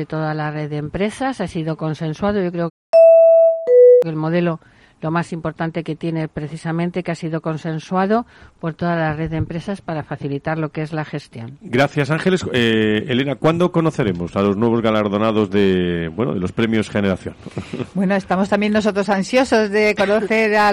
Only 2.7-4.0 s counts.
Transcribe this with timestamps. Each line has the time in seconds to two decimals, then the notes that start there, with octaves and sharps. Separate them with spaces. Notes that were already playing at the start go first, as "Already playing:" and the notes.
2.93 E5
3.67 B4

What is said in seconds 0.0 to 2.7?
toda la red de empresas. Ha sido consensuado. Yo creo